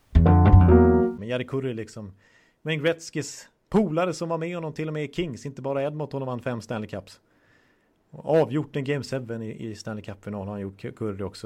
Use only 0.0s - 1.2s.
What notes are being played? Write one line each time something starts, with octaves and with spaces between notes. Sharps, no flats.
E2
F2 D3
G2
F#2
F2
E2 F#3 A#3